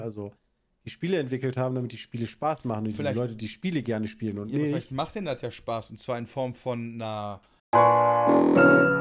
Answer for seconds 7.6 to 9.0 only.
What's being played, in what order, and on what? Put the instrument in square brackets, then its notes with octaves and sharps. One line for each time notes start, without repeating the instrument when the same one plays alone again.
[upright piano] A#2 B4 C#6 [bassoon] D4 [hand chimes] G#5 C6
[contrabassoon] E1
[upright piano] A#1 C#3 E7 [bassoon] C#4 [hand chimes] B4 F6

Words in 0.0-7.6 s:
Also die Spiele entwickelt haben, damit die Spiele Spaß machen und Vielleicht- die Leute die Spiele gerne spielen und Ja, nicht. vielleicht macht denen das ja Spaß und zwar in Form von einer